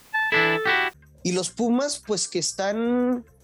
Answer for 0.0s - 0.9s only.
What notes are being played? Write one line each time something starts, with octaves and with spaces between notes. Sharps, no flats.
A5
E3 D4 E4 A4
E4 F#4 G4